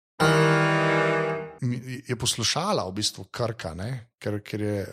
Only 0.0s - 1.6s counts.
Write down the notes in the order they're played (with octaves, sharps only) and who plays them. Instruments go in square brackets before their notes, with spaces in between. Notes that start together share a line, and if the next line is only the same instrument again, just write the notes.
[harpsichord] D#3 [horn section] E3 G3 D#4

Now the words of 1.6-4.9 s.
je poslušala v bistvu Krka, ne, ker, ker je,